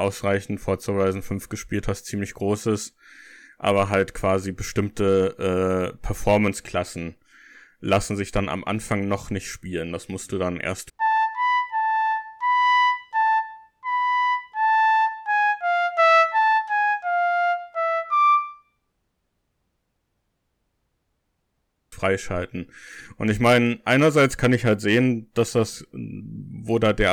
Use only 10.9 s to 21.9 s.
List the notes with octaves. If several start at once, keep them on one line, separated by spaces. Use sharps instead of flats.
A5
B5
A5
B5
A5
B5
A5
G#5
F5
E5
A5
G#5
F5
E5
D6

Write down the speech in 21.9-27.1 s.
freischalten. Und ich meine, einerseits kann ich halt sehen, dass das, wo da der